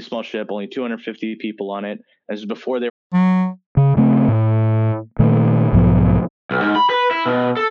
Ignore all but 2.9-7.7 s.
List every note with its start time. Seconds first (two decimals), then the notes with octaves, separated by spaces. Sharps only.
3.13 F#3
3.77 C#3
3.97 C#3 A3 C4
4.28 A2
5.19 A#2 D#3 A3
5.73 B1 G#2 F3 B3
6.51 B1
6.62 G#2
6.76 B5
6.90 B4
7.11 E4
7.26 B2
7.57 A4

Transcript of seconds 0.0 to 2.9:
small ship, only 250 people on it. This is before they